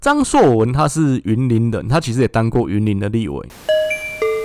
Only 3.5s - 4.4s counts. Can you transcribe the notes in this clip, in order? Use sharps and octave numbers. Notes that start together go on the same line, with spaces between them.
D#5
D7
A4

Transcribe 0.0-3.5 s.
张硕文他是。云林人，他其实也当过云林的立委。